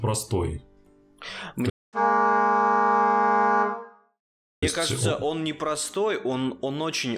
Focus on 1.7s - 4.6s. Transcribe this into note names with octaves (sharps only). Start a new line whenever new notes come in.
G#3 A#3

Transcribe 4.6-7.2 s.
есть кажется, он... непростой, он, он очень,